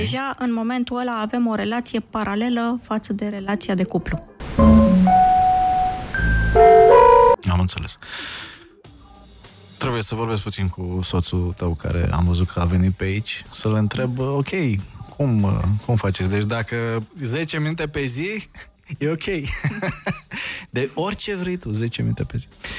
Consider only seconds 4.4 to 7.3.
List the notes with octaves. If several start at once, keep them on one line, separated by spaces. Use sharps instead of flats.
G#1 D#2 A3 C#5 C6
F#3
F#5
A1 G6
G4 A4 F5
A#4 B4 C#5 A#5 B5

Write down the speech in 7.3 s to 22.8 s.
Am înțeles. Trebuie să vorbesc puțin cu soțul tău care am văzut că a venit pe aici, să-l întreb, ok, cum, uh, cum faceți? Deci dacă 10 minute pe zi, e ok. de orice vrei tu, 10 minute pe zi.